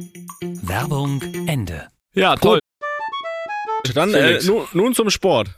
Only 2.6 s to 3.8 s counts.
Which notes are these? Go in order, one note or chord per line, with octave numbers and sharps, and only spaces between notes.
D5
A5
C#6
E5
G#5
A4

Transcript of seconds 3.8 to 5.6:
Gut, dann äh, nun, nun zum Sport.